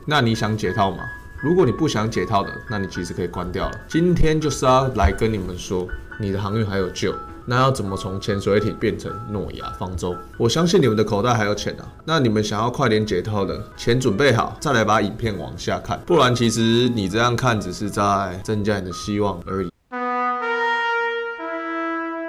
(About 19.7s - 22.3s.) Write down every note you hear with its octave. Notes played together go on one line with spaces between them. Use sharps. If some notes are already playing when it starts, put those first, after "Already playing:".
B3
A#4
E4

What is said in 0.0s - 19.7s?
那你想解套吗？如果你不想解套的，那你其实可以关掉了。今天就是要来跟你们说，你的航运还有救。那要怎么从潜水艇变成诺亚方舟？我相信你们的口袋还有钱啊。那你们想要快点解套的，钱准备好，再来把影片往下看。不然其实你这样看只是在增加你的希望而已。